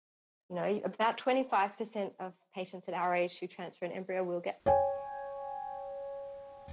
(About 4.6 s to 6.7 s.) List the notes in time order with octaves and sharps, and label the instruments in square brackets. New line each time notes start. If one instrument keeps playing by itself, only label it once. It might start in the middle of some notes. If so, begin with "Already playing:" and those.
[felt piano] C#5 G5 G#5